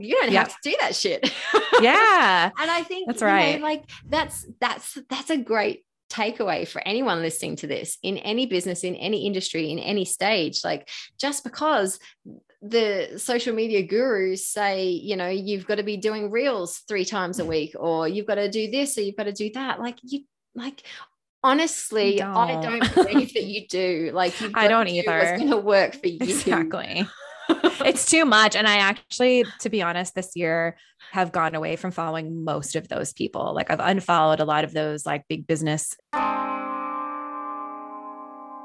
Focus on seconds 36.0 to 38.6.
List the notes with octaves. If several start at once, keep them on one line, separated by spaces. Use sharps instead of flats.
G#3 C4 D4